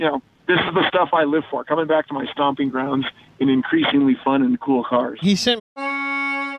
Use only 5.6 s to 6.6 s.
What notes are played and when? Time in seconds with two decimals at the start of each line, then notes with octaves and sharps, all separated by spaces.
5.77 C#4